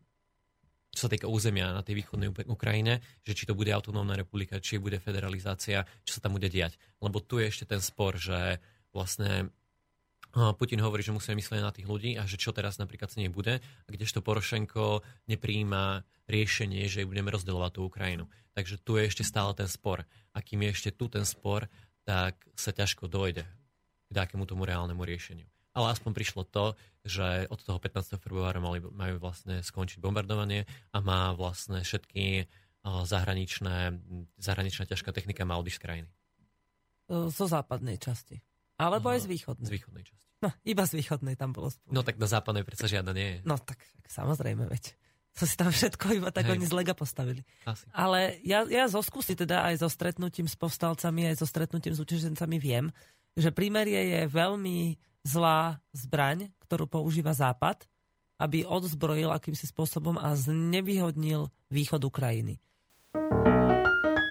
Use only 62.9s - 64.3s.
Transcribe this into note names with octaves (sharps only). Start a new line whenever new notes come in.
D#4
D1
B1
F#4
F6
D#4
G#6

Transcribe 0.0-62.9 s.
čo sa týka územia na tej východnej Ukrajine, že či to bude autonómna republika, či bude federalizácia, čo sa tam bude diať. Lebo tu je ešte ten spor, že vlastne Putin hovorí, že musíme myslieť na tých ľudí a že čo teraz napríklad sa nebude, kdežto Porošenko nepríjima riešenie, že budeme rozdeľovať tú Ukrajinu. Takže tu je ešte stále ten spor. A kým je ešte tu ten spor, tak sa ťažko dojde k takému tomu reálnemu riešeniu ale aspoň prišlo to, že od toho 15. februára mali, majú vlastne skončiť bombardovanie a má vlastne všetky zahraničné, zahraničná ťažká technika má odísť z krajiny. Zo západnej časti. Alebo aj z východnej. Z východnej časti. No, iba z východnej tam bolo spolu. No tak do západnej predsa žiadna nie je. No tak samozrejme, veď. To si tam všetko iba tak Hej. oni z lega postavili. Asi. Ale ja, ja zo skúsi teda aj so stretnutím s povstalcami, aj so stretnutím s utečencami viem, že prímerie je veľmi zlá zbraň, ktorú používa Západ, aby odzbrojil akýmsi spôsobom a znevýhodnil východ Ukrajiny.